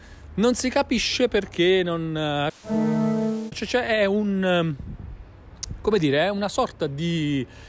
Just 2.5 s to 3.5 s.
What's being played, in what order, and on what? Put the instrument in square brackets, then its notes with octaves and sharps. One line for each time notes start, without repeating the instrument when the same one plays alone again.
[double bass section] D#3 A3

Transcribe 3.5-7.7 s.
cioè, cioè è un... come dire, è una sorta di